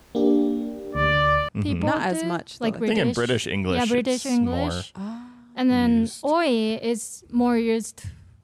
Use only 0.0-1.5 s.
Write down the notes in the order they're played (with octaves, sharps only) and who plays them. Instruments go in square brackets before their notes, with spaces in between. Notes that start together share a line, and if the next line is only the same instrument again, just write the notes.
[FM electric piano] A#3 D4 G4
[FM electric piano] D2 [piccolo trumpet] D5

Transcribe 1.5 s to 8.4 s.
Mhm. people Not as much, though, like I I British. think in British English, yeah, British it's English. Ah. And then used. oi is more used